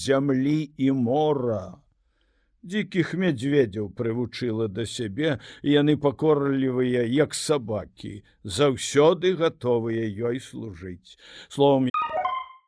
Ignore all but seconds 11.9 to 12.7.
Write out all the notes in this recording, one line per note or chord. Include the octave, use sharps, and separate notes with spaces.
D#6
A#5
D#5
F#5
C6